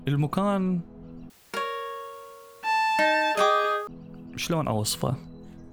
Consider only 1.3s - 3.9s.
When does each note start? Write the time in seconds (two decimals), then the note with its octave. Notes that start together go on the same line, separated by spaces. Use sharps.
1.54 A#4 C#5
2.65 A5
2.99 D#4
3.37 G#4 D#5 G5 D6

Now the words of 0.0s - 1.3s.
المكان